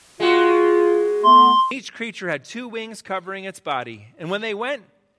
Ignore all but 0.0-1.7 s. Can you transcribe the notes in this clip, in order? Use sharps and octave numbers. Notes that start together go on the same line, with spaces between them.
G#3 F4 F#4
A3 B3 C6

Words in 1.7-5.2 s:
each creature had two wings covering its body. And when they went,